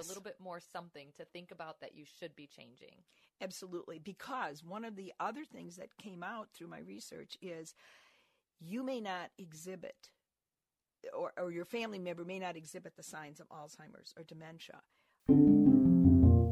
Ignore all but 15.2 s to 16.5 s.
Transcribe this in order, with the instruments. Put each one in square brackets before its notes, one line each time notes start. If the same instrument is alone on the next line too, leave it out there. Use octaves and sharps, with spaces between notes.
[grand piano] D3 [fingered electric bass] C4
[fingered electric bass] G#3
[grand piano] C3 [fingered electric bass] C4
[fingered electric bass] F3
[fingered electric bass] F2 [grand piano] C3
[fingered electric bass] F2 [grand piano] A#2